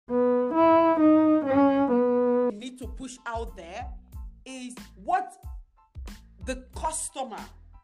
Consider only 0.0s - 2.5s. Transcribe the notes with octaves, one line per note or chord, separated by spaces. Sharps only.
B3
E4
D#4
C#4
B3